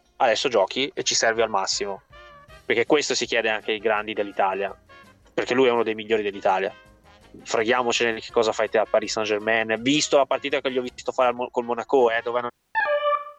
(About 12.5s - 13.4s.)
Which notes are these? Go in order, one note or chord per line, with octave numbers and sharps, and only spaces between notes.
A5
G#5
D5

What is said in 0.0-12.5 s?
adesso giochi e ci servi al massimo. Perché questo si chiede anche ai grandi dell'Italia. Perché lui è uno dei migliori dell'Italia. Freghiamocene di che cosa fai te a Paris Saint Germain. Visto la partita che gli ho visto fare al Mo- col Monaco, eh, dove hanno